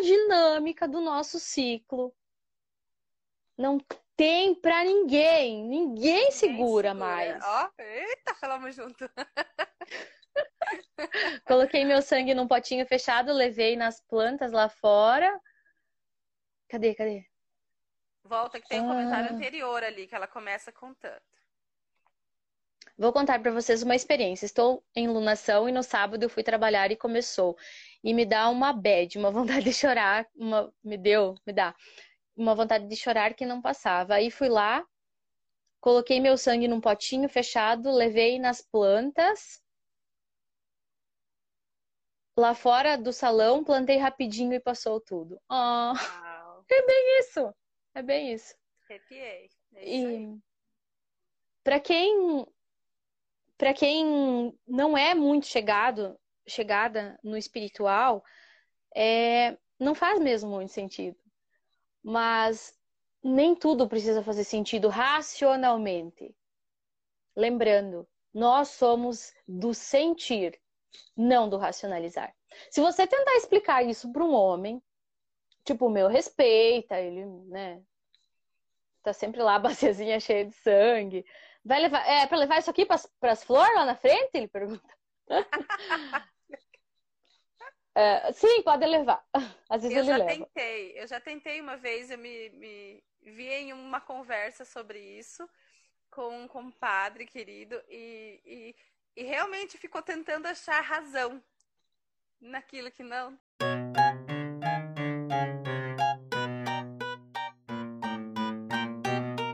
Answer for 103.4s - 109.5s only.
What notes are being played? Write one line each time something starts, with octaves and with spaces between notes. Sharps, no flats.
B2 C#5
C3 F5 G#5
D3 C#5
D#3 F5 G#5
D3 C#5
C#3 F5 G#5
C3 C#5
F5 G#5
B2 B4
D5 G5 A#5
B4
D5 G5 A#5
A#2 B4
A2 D5 G5 A#5
A2 B4
A#2 D5 G5 A#5
B2 G4
A#4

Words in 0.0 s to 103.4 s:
dinâmica do nosso ciclo, não tem para ninguém. Ninguém segura, segura, mais. Ó, eita, falamos junto. Coloquei meu sangue num potinho fechado, levei nas plantas lá fora. Cadê, cadê? Volta que tem um comentário ah. anterior ali que ela começa contando. Vou contar para vocês uma experiência. Estou em lunação e no sábado eu fui trabalhar e começou. E me dá uma bad, uma vontade de chorar, uma, me deu, me dá, uma vontade de chorar que não passava. Aí fui lá, coloquei meu sangue num potinho fechado, levei nas plantas. Lá fora do salão, plantei rapidinho e passou tudo. Oh, é bem isso. É bem isso. Arrepiei. É isso e para quem para quem não é muito chegado, chegada no espiritual, é, não faz mesmo muito sentido. Mas nem tudo precisa fazer sentido racionalmente. Lembrando, nós somos do sentir, não do racionalizar. Se você tentar explicar isso para um homem, tipo, o meu respeita, ele, né, tá sempre lá a baciazinha cheia de sangue. Vai levar, é para levar isso aqui para as flores lá na frente? Ele pergunta. é, sim, pode levar. Às vezes eu ele já leva. tentei, eu já tentei uma vez, eu me, me vi em uma conversa sobre isso com um compadre querido e, e, e realmente ficou tentando achar razão naquilo que não,